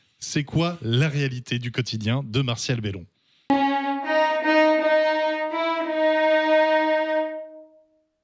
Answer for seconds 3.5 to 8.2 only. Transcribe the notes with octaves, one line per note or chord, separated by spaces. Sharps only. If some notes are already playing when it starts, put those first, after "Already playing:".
Already playing: C#4
D#4
D#4
D#4
E4
D#4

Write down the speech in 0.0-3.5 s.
C'est quoi la réalité du quotidien de Martial Bellon?